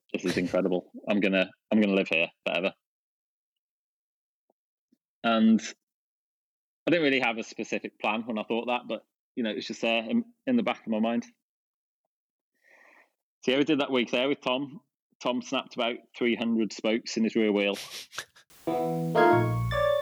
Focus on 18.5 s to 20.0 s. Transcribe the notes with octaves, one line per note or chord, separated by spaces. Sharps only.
E3 B3
A3 A#3 D#4 F4 F5 G#6
A#1 C#6
C#5 D5 A6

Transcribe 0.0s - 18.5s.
This is incredible. I'm gonna I'm gonna live here forever. And I didn't really have a specific plan when I thought that, but you know, it's just there in, in the back of my mind. So yeah, we did that week there with Tom. Tom snapped about 300 spokes in his rear wheel,